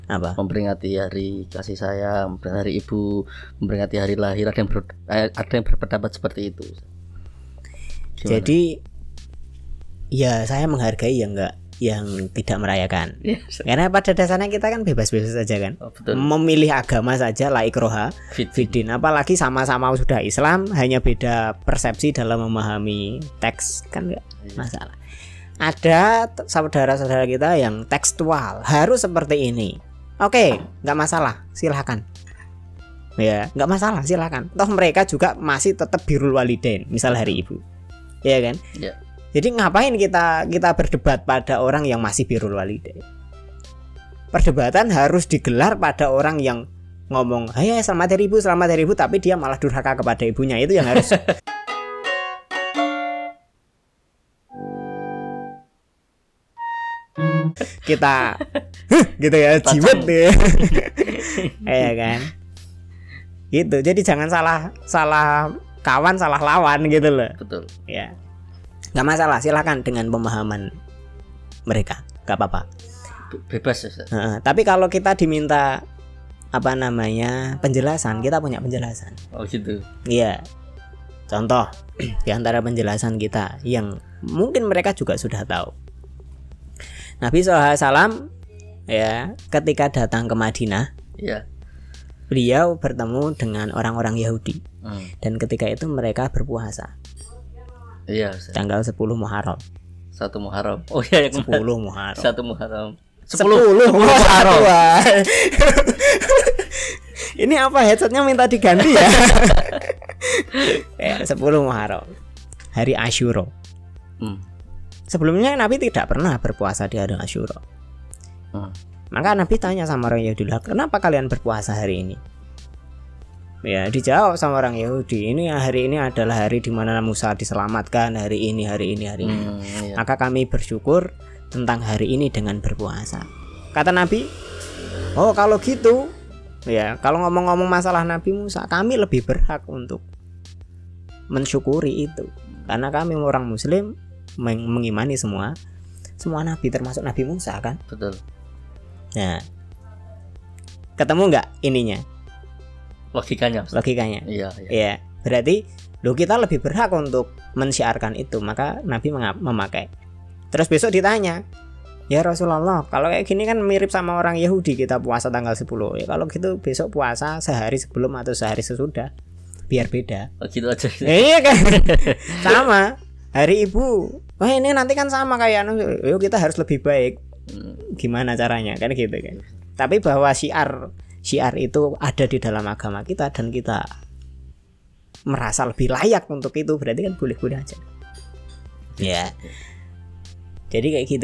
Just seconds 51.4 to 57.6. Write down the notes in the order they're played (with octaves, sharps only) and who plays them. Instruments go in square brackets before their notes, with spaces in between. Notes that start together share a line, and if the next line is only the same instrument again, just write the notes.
[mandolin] G#4
B3 G4 G#4
F#4 C5 C#5
F#4 A4 C#5
D4 C#5 F5
[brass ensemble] G1 B3 G5
[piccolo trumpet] A#5
[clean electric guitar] D#3 E3 [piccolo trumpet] C#5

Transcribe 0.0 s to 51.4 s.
apa Memperingati hari kasih sayang, memperingati hari ibu, memperingati hari lahir ada yang ber- eh, ada yang berpendapat seperti itu. Jadi ya saya menghargai yang enggak yang tidak merayakan. Iya, Ustaz. Karena pada dasarnya kita kan bebas-bebas saja kan. Oh, betul. Memilih agama saja laik roha Fit. fidin apalagi sama-sama sudah Islam hanya beda persepsi dalam memahami teks kan enggak Iya. masalah. Ada saudara-saudara kita yang tekstual harus seperti ini. Oke, nggak masalah, silahkan. Ya, nggak masalah, silahkan. Toh mereka juga masih tetap birul walidain, misal hari ibu, ya kan? Ya. Jadi ngapain kita kita berdebat pada orang yang masih birul walidain? Perdebatan harus digelar pada orang yang ngomong "Hai selamat hari ibu selamat hari ibu tapi dia malah durhaka kepada ibunya. Itu yang harus